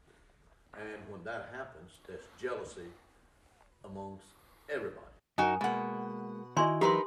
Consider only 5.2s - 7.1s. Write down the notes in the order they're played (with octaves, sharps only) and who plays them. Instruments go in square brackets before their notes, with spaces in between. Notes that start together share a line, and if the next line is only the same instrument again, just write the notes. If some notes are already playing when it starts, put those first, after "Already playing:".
[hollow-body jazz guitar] F#2 A#4 [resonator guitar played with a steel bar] D#4 F#4 [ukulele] G#5
[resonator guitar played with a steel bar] B2 F#5 [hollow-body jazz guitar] G#3 A#3
[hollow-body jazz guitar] D#3 [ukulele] E4 F#4 D#5 [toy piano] D5 G#5 C6
[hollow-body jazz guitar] E3 F#3 E5 [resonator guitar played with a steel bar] D#4 A#4 B4 [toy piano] G4 C6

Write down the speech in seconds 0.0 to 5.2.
And when that happens, there's jealousy amongst everybody.